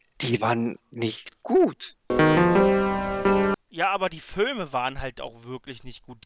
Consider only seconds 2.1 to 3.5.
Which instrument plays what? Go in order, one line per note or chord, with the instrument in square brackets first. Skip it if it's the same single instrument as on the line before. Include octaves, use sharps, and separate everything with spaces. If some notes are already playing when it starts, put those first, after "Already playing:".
Already playing: [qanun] B2 G#3 C4 D#4
[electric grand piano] D#3
F3
[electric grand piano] G3 [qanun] C4 G4 C5 D#5
[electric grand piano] G3 [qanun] G#3 D4 G4 C5